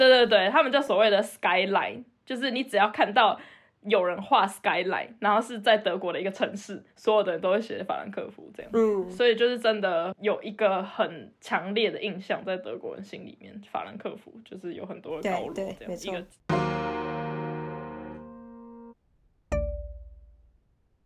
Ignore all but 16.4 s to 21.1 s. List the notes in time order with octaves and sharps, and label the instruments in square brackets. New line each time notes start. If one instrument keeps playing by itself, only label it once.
[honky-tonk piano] D#2 F#3 F5 [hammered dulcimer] A#3 C5
[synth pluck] A1 D2 D5